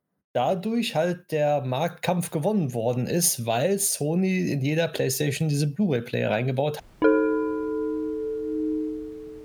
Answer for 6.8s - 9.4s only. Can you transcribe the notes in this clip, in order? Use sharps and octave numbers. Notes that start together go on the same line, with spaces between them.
D#4 A4